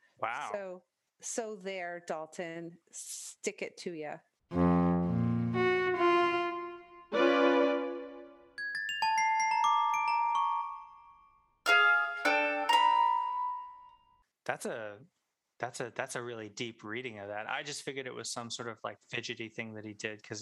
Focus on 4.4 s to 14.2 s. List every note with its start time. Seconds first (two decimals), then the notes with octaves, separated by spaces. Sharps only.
4.53 F2
5.05 A#2
5.57 F#4
5.97 F4
7.13 C#4 F4 B4 D5
8.58 G#6
8.75 A6
8.89 F7
9.02 A5
9.18 C7
9.40 C7
9.51 A#5
9.64 D6
9.94 D7
10.08 A#5
10.35 C#6
11.66 G#4 F5 F6
12.25 D4 A4 G5
12.69 A#5 B5